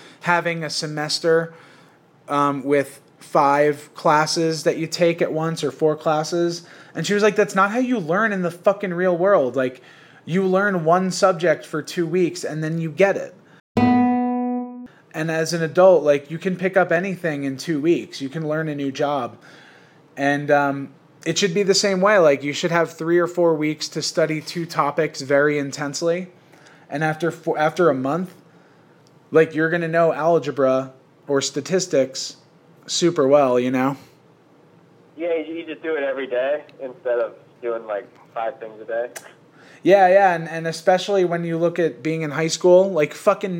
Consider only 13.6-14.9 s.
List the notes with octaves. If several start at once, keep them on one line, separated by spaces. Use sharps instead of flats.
B3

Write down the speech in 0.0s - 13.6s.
having a semester um, with five classes that you take at once or four classes, and she was like, "That's not how you learn in the fucking real world. Like, you learn one subject for two weeks, and then you get it."